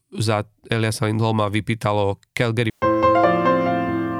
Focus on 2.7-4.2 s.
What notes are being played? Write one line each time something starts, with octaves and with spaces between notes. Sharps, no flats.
A2 C5
A2 C5
F5
F3 D5
C4 C5
A2 F5
A2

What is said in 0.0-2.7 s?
za Eliasa Lindholma vypýtalo Calgary